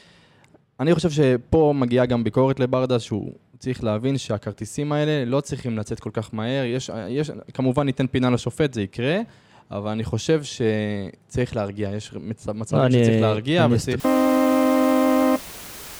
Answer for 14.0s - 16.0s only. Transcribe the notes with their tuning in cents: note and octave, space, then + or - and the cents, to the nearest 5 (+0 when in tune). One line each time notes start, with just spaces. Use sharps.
C4 +0 D#4 -15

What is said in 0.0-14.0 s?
אני חושב שפה מגיעה גם ביקורת לברדה, שהוא צריך להבין שהכרטיסים האלה לא צריכים לצאת כל כך מהר. יש, יש, כמובן ניתן פינה לשופט, זה יקרה, אבל אני חושב שצריך להרגיע. יש מצ- לא, מצבים אני- שצריך להרגיע, אני- וצריך...